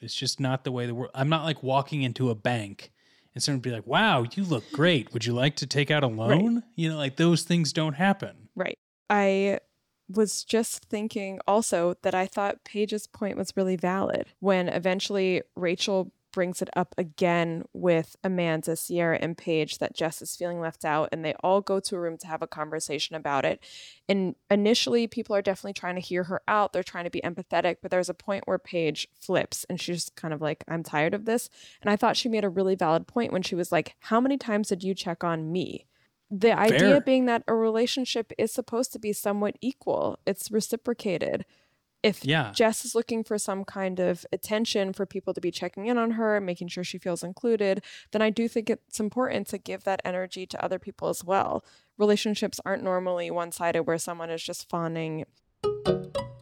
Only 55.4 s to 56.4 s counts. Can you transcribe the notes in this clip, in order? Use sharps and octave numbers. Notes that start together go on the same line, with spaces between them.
G#4
D#3 F#3 F#4
C#5 B5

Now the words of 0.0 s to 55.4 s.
It's just not the way the world I'm not like walking into a bank and someone be like, "Wow, you look great. Would you like to take out a loan?" You know, like those things don't happen. Right. I was just thinking also that I thought Paige's point was really valid when eventually Rachel brings it up again with Amanda, Ciara, and Paige that Jess is feeling left out, and they all go to a room to have a conversation about it. And initially, people are definitely trying to hear her out. They're trying to be empathetic, but there's a point where Paige flips and she's just kind of like, I'm tired of this. And I thought she made a really valid point when she was like, How many times did you check on me? the idea Fair. being that a relationship is supposed to be somewhat equal it's reciprocated if Yeah. jess is looking for some kind of attention for people to be checking in on her making sure she feels included then i do think it's important to give that energy to other people as well. Relationships aren't normally one-sided where someone is just fawning